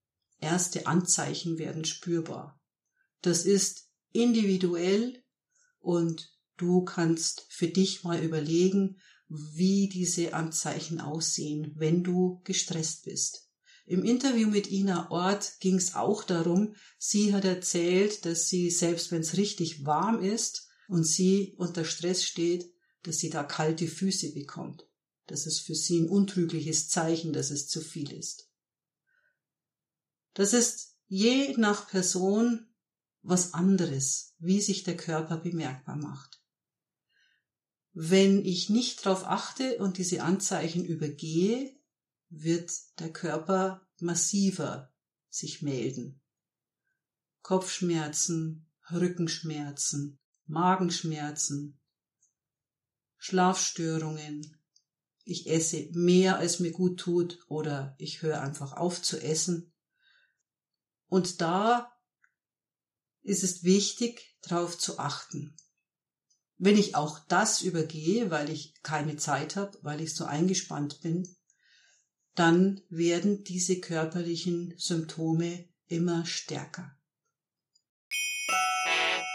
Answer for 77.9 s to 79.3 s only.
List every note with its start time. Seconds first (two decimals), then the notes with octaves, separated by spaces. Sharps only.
78.11 C#7 D#7 G7
78.49 E5 F#5 C#7 E7 F7
78.86 A2 E3 F#3